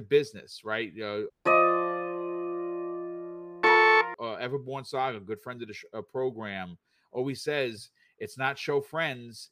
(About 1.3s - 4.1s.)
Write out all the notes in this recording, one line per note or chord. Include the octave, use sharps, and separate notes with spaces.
F3 D5 D#5
F4 A4 A#4 C#6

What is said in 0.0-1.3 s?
a business, right? Uh,